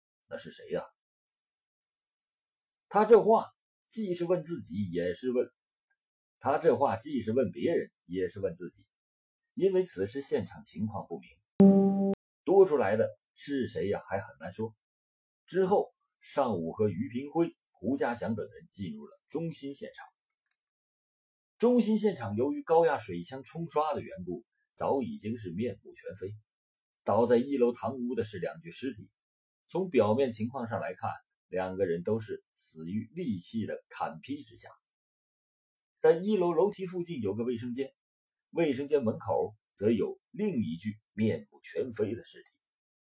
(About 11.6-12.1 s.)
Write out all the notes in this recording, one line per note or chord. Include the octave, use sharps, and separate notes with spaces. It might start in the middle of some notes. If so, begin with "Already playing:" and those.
Already playing: G3 G4